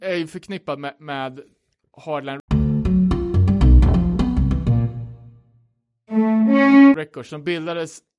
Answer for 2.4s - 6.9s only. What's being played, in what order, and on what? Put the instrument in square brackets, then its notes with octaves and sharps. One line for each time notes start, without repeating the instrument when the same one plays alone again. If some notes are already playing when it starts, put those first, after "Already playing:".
[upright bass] D2
F#3
F4
F#2
G3
B1
D#1
F3
B3
C2
E3
A#2
[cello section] A3
C#4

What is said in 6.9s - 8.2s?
records som bildades